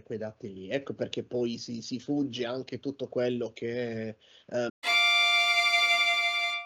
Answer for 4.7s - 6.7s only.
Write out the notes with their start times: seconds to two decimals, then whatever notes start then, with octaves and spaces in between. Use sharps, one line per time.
4.83 F5 D6